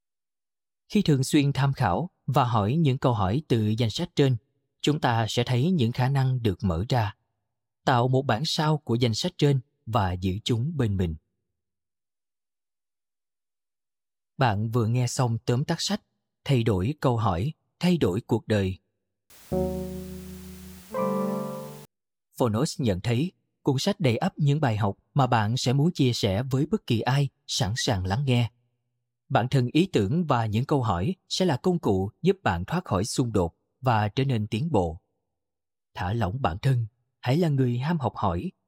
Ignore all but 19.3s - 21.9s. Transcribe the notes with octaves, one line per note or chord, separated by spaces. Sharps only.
D#2 F#3
D3 G3 A3 C5 B5 D6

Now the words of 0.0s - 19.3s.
Khi thường xuyên tham khảo và hỏi những câu hỏi từ danh sách trên chúng ta sẽ thấy những khả năng được mở ra, tạo một bản sao của danh sách trên và giữ chúng bên mình. Bạn vừa nghe xong tóm tắt sách thay đổi câu hỏi, thay đổi cuộc đời.